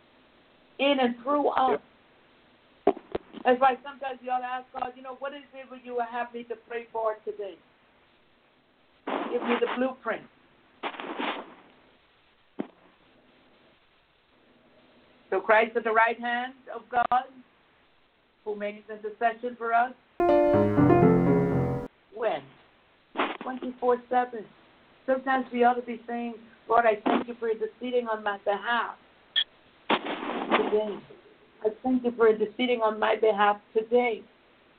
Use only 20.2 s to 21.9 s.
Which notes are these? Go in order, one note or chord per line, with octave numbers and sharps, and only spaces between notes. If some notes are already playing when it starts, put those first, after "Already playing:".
Already playing: F4
D4
G#2
F1 D4
F4
F2 A4
C#3
F1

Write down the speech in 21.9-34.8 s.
when? 24 7. Sometimes we ought to be saying, Lord, I thank you for interceding on my behalf today. I thank you for interceding on my behalf today.